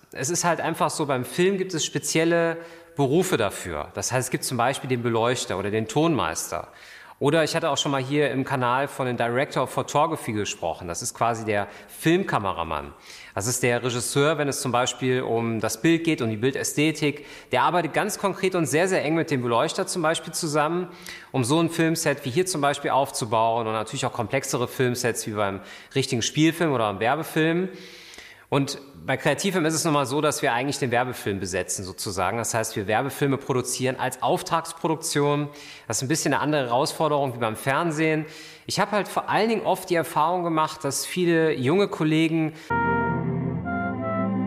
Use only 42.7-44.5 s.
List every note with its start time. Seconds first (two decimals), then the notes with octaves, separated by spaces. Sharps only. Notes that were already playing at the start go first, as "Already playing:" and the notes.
Already playing: F2 C3 E3 A#3 A#4
43.66 A2 G3 C4 F5
44.00 E5